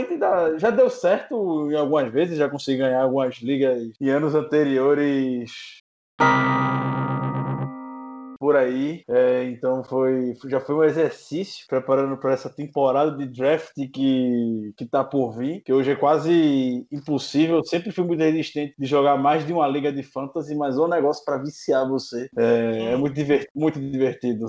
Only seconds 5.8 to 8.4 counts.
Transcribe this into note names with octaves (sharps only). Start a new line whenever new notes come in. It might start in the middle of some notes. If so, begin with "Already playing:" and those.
C#2 C3 C4 A#4 D#5 B5 D6 B6